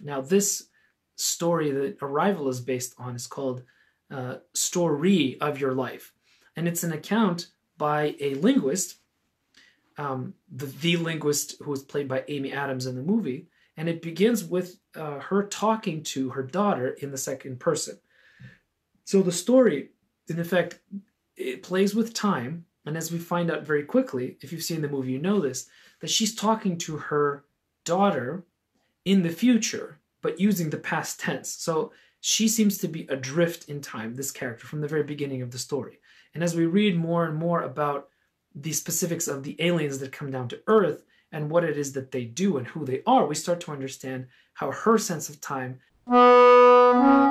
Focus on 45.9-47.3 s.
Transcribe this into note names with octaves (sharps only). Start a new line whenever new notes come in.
B3
C#4